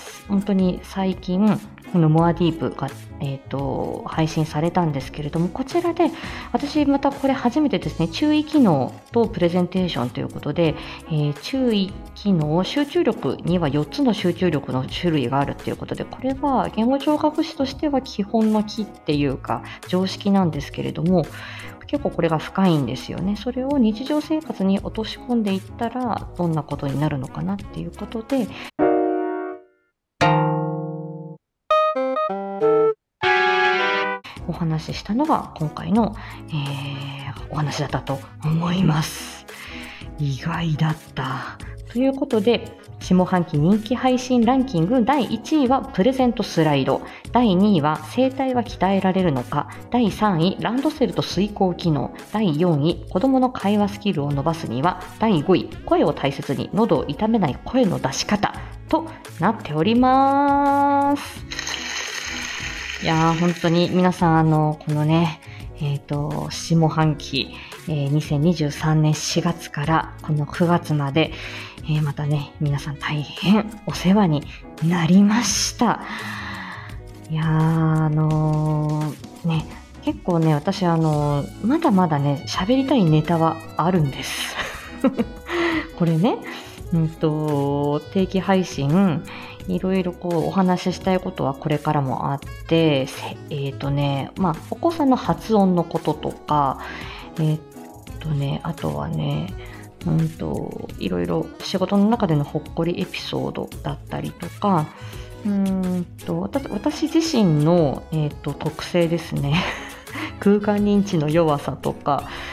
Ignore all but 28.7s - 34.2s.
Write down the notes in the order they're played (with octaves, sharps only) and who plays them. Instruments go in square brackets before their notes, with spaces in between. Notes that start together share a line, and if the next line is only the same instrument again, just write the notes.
[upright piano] D#4 F#4 A#4 D5 F5
[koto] D#3 F3 A#5
[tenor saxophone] D#5
C4
D#5
G3
[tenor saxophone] D#3 [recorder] A4
[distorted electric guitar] G3 [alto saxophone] F#4 [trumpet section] G#5
[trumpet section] D#4 G4 B4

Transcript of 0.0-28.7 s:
本当に最近このモアディープがえーと、配信されたんですけれどもこちらで私またこれ初めてですね注意機能とプレゼンテーションということで、えー、注意機能集中力には4つの集中力の種類があるということでこれは言語聴覚士としては基本の木っていうか常識なんですけれども 結構これが深いんですよね。それを日常生活に落とし込んでいったらどんなことになるのかなっていうことで